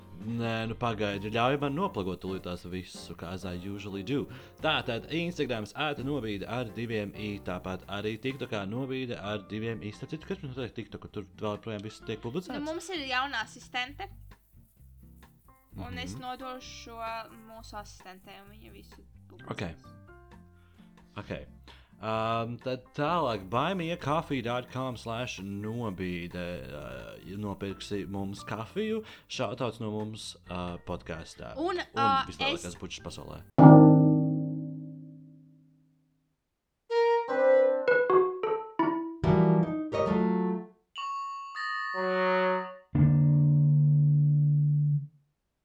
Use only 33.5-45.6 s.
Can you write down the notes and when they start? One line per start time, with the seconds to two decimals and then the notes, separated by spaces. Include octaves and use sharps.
33.58 D#3 C4 D4
36.90 A#4
37.28 C4 D4 B4 C5
37.88 B4
38.10 F#4
38.43 A4
38.79 E4
39.24 E3 F3 G3 A#3 E4 F#4
39.63 D#4
39.92 G4 A#4 C#5 D#5
40.06 F#3 A3 F4
40.96 C#6 F7 F#7
41.55 D#6 A6 A#6
41.95 F#3
42.95 D3 A#3 D4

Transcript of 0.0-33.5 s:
Nē, nu pagaidi, ļauj man noplagot tūlītās visu, kā I usually do. Tātad Instagrams ēta novīda ar diviem i, tāpat arī TikTokā novīda ar diviem i. Starp citu, kas mums notiek TikTokā, tur vēl projām viss tiek Nu, publicēts? mums ir jauna asistente. Un Mhm. es nodošu šo mūsu asistentē, un viņa visu publicēs. Ok. Ok. Um, tad tālāk, baimīja.com slash nobīde. Uh, nopirksi mums kafiju, šautauts no mums uh, podkāstā. Un, Un uh, vislielākās es puķis pasaulē.